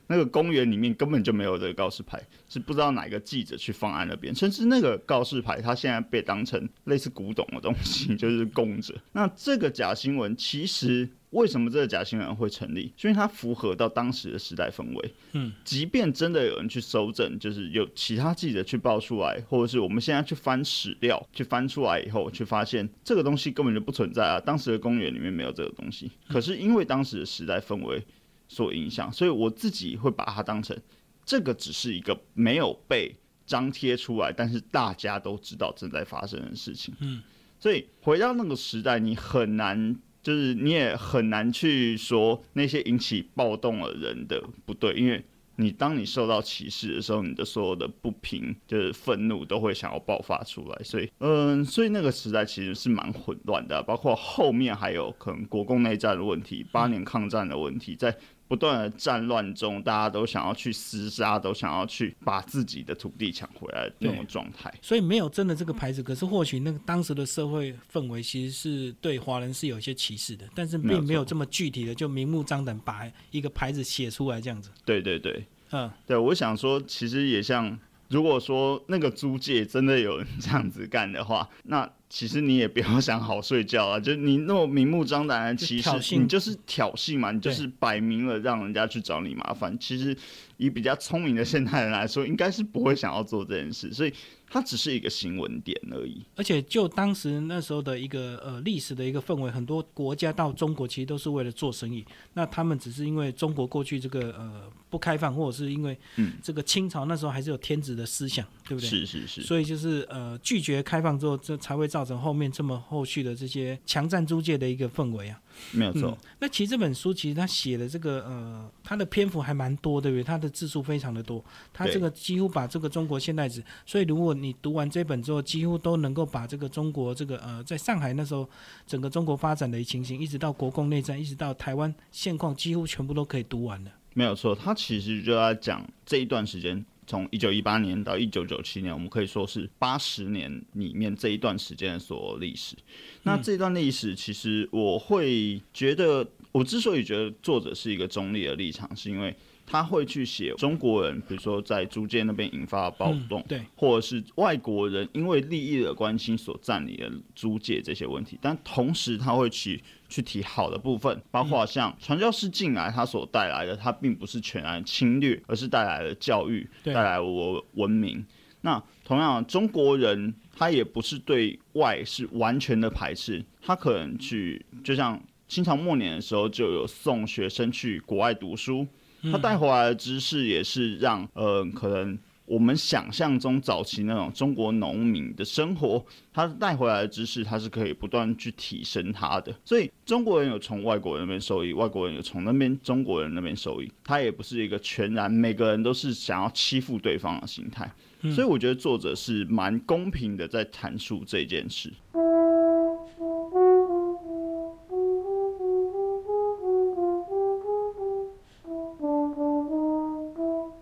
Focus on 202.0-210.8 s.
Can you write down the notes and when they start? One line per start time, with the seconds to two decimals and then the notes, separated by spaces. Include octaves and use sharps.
202.16 E4
203.19 E4
203.53 F#4
203.88 F4
204.22 E4
204.90 F#4
205.24 G4
205.58 F#4
205.92 G4
206.27 G#4
206.61 F#4
206.95 F4
207.30 G4
207.64 G#4
207.98 G4
208.67 E4
209.01 D4
209.35 D4
209.70 D#4
210.38 E4